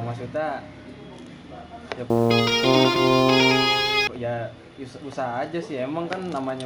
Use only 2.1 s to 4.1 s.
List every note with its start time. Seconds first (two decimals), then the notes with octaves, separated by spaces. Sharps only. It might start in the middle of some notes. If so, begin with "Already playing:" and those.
Already playing: A#2
2.31 G#4
2.47 A#4
2.63 C3 F4
2.75 D#4
2.85 F4
2.96 C3 F4
3.29 G#4
3.40 A#4
3.51 G#4